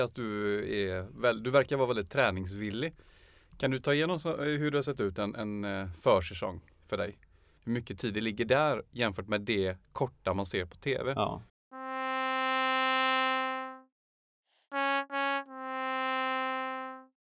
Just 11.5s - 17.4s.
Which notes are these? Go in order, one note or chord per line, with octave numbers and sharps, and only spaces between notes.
C4
C#4
C#4
C4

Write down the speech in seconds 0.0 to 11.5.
att du är du verkar vara väldigt träningsvillig. Kan du ta igenom hur det har sett ut en, en eh, försäsong för dig? hur mycket tid det ligger där jämfört med det korta man ser på TV. Ja,